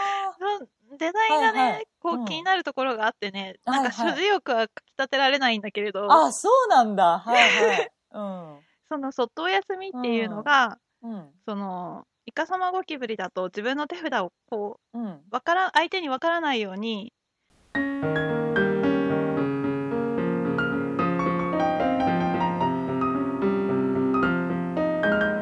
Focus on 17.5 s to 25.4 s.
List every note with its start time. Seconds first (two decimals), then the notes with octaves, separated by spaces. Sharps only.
17.75 C#4 A#6
18.02 D#3
18.16 G#6
18.29 A#3
18.56 G3 G6
18.83 C#4
19.10 D#3
19.37 C#3
19.64 C#3
19.91 A#3
20.18 F3
20.45 C#3
20.58 F6
20.72 C#3
20.99 F3 D#6
21.19 C#6
21.26 F3
21.39 C#6
21.53 D#4
21.60 G5
21.80 C4 F5
22.00 G5
22.07 F3
22.20 G5
22.34 F3
22.40 A#5
22.61 C3 A#5
22.88 C3
23.01 D#6
23.15 C#4
23.42 G3
23.69 C3
23.95 C3
24.14 D#6
24.23 F3 F6
24.50 F3
24.77 D#4
25.03 G#3 G6
25.12 F6
25.21 G6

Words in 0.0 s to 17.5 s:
うんデザインがね、はいはいこう気になるところがあってね、はいなんかはい所持欲はかき立てられないんだけれど、あ。あ、そうなんだ。はいはい。うん。その外お休みっていうのが、うん。その、イカサマゴキブリだと自分の手札をこうん。はう、わから、相手にわからないように、